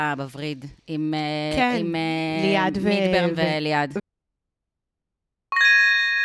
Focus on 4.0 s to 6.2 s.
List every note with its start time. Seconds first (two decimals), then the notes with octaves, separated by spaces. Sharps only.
5.52 C#6
5.56 A#6
5.61 G#6
5.65 D#7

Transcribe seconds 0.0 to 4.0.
בווריד, עם כן, עם, ליעד ו... מידברן וליעד.